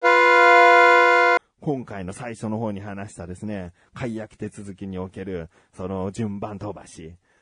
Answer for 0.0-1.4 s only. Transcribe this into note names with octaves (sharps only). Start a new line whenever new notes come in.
F4 B4 F5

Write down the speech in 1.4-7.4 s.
今回の最初の方に話したですね、解約手続きにおける、その順番飛ばし。